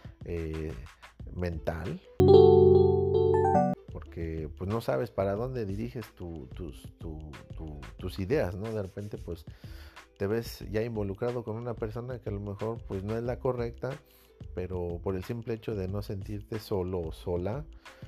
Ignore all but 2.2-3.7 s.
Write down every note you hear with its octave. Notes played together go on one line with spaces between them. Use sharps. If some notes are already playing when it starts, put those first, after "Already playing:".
Already playing: F#2 C#3 G3 D4 F#4
G4
F#4 A4
G4
F#4 A4
A5
G5
C#3 F#3 B3 D5 F#5